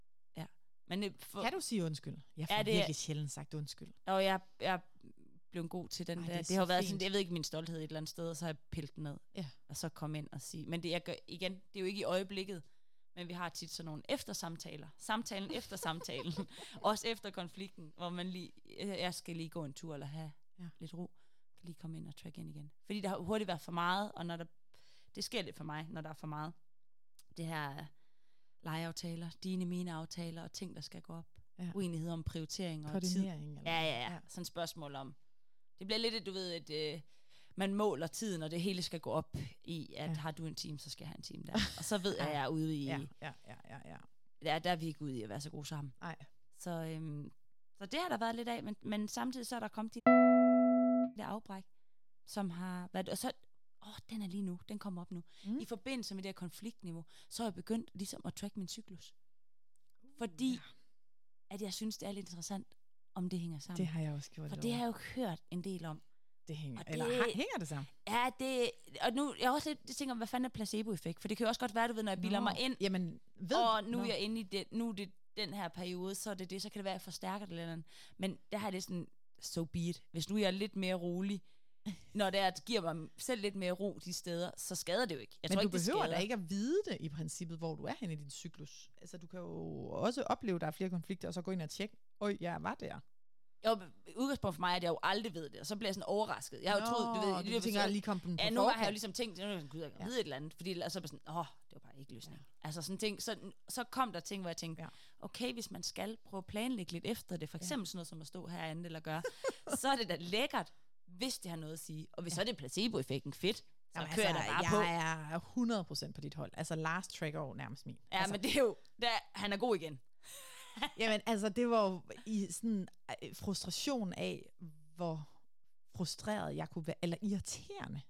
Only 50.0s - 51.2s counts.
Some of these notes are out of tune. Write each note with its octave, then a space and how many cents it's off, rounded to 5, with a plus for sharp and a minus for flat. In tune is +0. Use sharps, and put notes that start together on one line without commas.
B3 +25 E5 +20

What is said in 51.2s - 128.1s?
der afbræk, som har været... Og så, åh, den er lige nu, den kommer op nu. Mm. I forbindelse med det her konfliktniveau, så har jeg begyndt ligesom at track min cyklus. Fordi ja. at jeg synes, det er lidt interessant, om det hænger sammen. Det har jeg også gjort. For det har jeg jo hørt en del om. Det hænger. og Eller det- har, hænger det sammen? Ja, det... Og nu jeg også lidt tænker, hvad fanden er placeboeffekt? For det kan jo også godt være, du ved, når jeg bilder Nå. mig ind, Jamen, ved og nu Nå. er jeg inde i det, nu er det den her periode, så er det det, så kan det være, at jeg forstærker det eller andet. Men der har jeg det sådan, so be it. Hvis nu jeg er lidt mere rolig, når det er, at giver mig selv lidt mere ro de steder, så skader det jo ikke. Jeg Men tror du ikke, behøver da ikke at vide det i princippet, hvor du er henne i din cyklus. Altså, du kan jo også opleve, at der er flere konflikter, og så gå ind og tjekke, øj, jeg var der. Jo, udgangspunkt for mig er, at jeg jo aldrig ved det, og så bliver jeg sådan overrasket. Jeg har jo troet, du ved, du er tænker, at lige kom på Ja, gange har jeg jo ligesom tænkt, at jeg gud, jeg kan vide et eller andet, fordi ellers så er jeg sådan, åh, det var bare ikke løsning. Ja. Altså sådan ting, så, så kom der ting, hvor jeg tænkte, Ja. ja. okay, hvis man skal prøve at planlægge lidt efter det, for eksempel sådan noget som at stå herinde eller gøre, så er det da lækkert, hvis det har noget at sige. Og hvis ja. så er det placeboeffekten fedt, så Jamen, kører altså, jeg da bare jeg på. er 100% på dit hold. Altså, Lars tracker over nærmest min. Ja, altså, men det er jo, der, han er god igen. Jamen, altså, det var jo i sådan øh, frustration af, hvor frustreret jeg kunne være, eller irriterende.